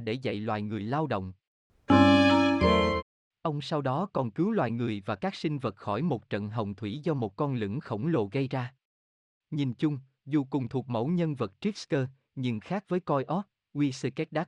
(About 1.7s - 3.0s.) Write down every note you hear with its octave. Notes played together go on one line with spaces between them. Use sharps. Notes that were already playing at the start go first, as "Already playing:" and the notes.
G2 G3 C4 C#4 E4 D5 G#5 C6
E4 A#5
E2 F#3 A3 A#4 C5 D5 C6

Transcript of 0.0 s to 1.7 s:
để dạy loài người lao động.